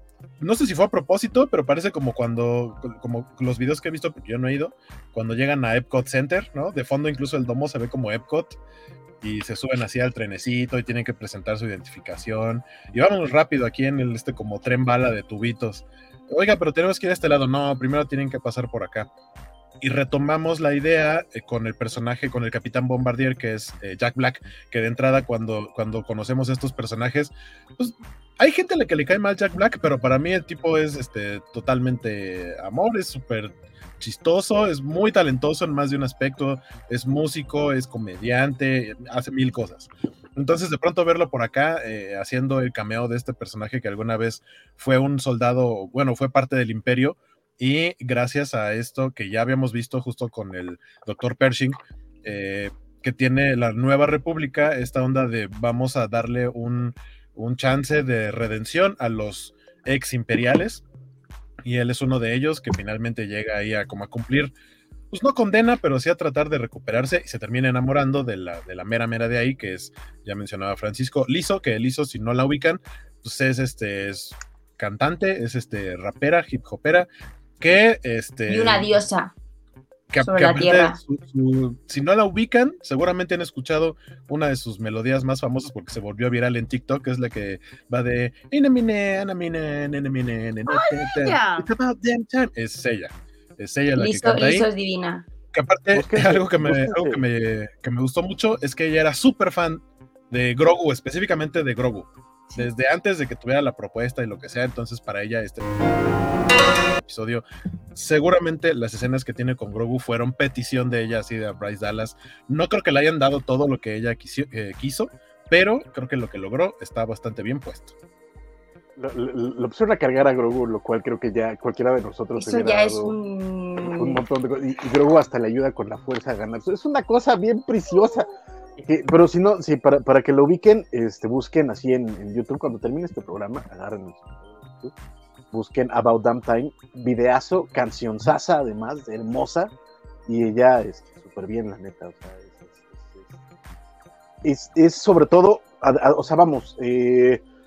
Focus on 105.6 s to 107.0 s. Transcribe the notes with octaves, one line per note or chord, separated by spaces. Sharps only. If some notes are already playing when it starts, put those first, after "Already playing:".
Already playing: G#2
D#3 G#3 C#4 F4
B1
A#2 F#3
B3
F2 C#4
F4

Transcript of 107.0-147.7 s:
episodio, seguramente las escenas que tiene con Grogu fueron petición de ella, así de Bryce Dallas. No creo que le hayan dado todo lo que ella quisi- eh, quiso, pero creo que lo que logró está bastante bien puesto. Lo, lo- lo pusieron a cargar a Grogu, lo cual creo que ya cualquiera de nosotros Eso hubiera ya es dado un un... montón de cosas. Y, y Grogu hasta le ayuda con la fuerza a ganar. Es una cosa bien preciosa. Pero si no, sí, para, para que lo ubiquen, este, busquen así en, YouTube, cuando termine este programa, agarren YouTube, busquen About Damn Time, videazo, canción sasa, además, hermosa, y ella es súper bien, la neta, o sea, es, es- sobre todo, o sea, vamos, eh,